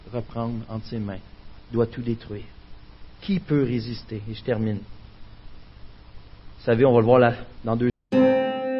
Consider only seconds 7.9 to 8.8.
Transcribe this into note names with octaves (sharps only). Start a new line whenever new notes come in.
D2 C4